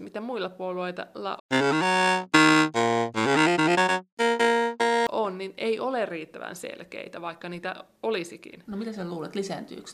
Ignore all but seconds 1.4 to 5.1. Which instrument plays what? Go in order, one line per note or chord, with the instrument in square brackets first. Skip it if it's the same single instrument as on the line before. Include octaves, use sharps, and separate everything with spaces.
[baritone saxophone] C3
C#3
D#3
F#3
D#3
A#2
A2
C#3
D#3
F3
D#3
F3
F#3
F#3
A#3
A#3
A#3